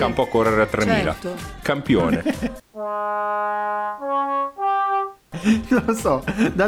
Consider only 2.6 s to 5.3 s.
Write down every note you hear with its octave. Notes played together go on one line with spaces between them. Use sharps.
G#3
C#4
G4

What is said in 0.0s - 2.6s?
campo a correre a 3000. certo. Campione.